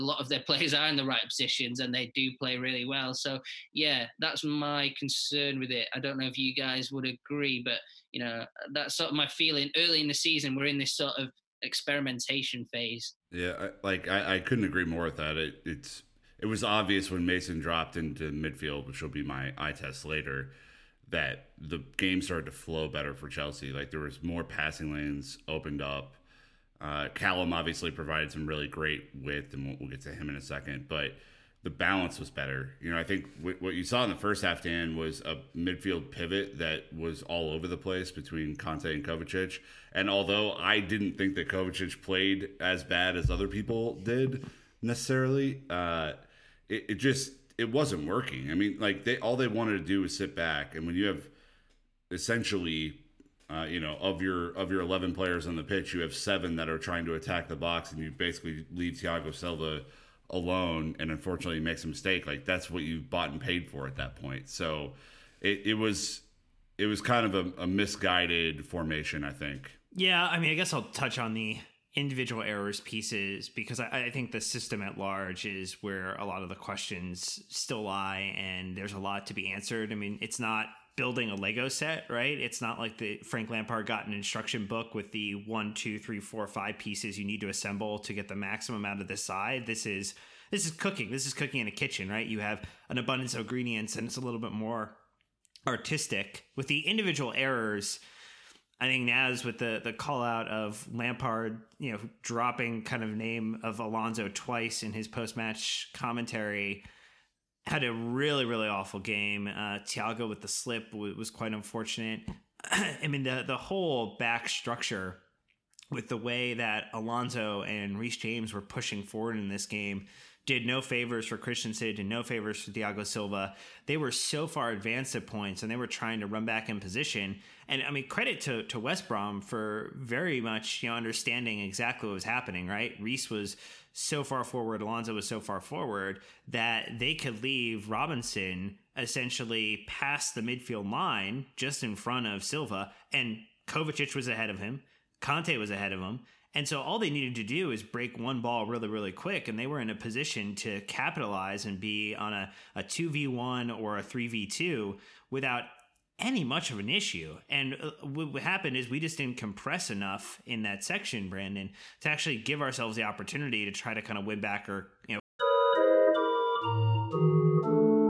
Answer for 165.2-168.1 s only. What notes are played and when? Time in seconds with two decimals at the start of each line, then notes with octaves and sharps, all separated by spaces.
165.40 A#4 B4 C#5 B5 D#6
165.76 E4 G#4 C5 D#5
166.15 A#4 B5 D6
166.64 A2 A#5
167.13 D#3 E3 F#4 G#4
167.64 A3 D4 A4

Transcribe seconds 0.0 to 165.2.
lot of their players are in the right positions and they do play really well. So yeah, that's my concern with it. I don't know if you guys would agree, but you know, that's sort of my feeling. Early in the season, we're in this sort of experimentation phase. Yeah, I, like I, I couldn't agree more with that. It, it's it was obvious when Mason dropped into midfield, which will be my eye test later, that the game started to flow better for Chelsea. Like there was more passing lanes opened up. Uh, Callum obviously provided some really great width, and we'll, we'll, get to him in a second. But the balance was better. You know, I think w- what you saw in the first half, Dan, was a midfield pivot that was all over the place between Kanté and Kovacic. And although I didn't think that Kovacic played as bad as other people did necessarily, uh, it, it just it wasn't working. I mean, like they all they wanted to do was sit back, and when you have essentially, uh, you know, of your of your eleven players on the pitch, you have seven that are trying to attack the box, and you basically leave Thiago Silva alone, and unfortunately makes a mistake. Like that's what you bought and paid for at that point. So it, it was it was kind of a, a misguided formation, I think. Yeah, I mean, I guess I'll touch on the individual errors pieces because I, I, think the system at large is where a lot of the questions still lie and there's a lot to be answered. I mean, it's not building a Lego set, right? It's not like the Frank Lampard got an instruction book with the one, two, three, four, five pieces you need to assemble to get the maximum out of this side. This is this is cooking. This is cooking in a kitchen, right? You have an abundance of ingredients and it's a little bit more artistic. With the individual errors, I think Naz with the the call out of Lampard, you know, dropping kind of name of Alonso twice in his post match commentary, had a really really awful game. Uh, Thiago with the slip was, was quite unfortunate. I mean the the whole back structure with the way that Alonso and Reece James were pushing forward in this game did no favors for Christensen, did no favors for Thiago Silva. They were so far advanced at points and they were trying to run back in position. And I mean, credit to, to West Brom for very much, you know, understanding exactly what was happening, right? Reece was so far forward, Alonso was so far forward that they could leave Robinson essentially past the midfield line just in front of Silva and Kovacic was ahead of him. Kanté was ahead of him. And so all they needed to do is break one ball really, really quick, and they were in a position to capitalize and be on a, a 2v1 or a 3v2 without any much of an issue. And uh, what happened is we just didn't compress enough in that section, Brandon, to actually give ourselves the opportunity to try to kind of win back or you know